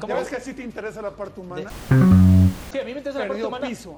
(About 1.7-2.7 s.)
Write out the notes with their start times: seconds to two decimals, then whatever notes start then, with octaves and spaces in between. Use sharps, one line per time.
1.91 C3
2.01 F#3
2.11 F#2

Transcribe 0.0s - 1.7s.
¿Ya ves que sí te interesa la parte humana?